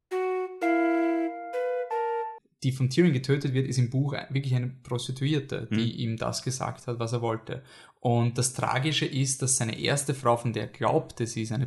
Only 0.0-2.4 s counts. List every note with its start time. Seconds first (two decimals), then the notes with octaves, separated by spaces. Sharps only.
0.11 F#4
0.62 E4 A#4 F5
1.53 B4
1.91 A#4 A5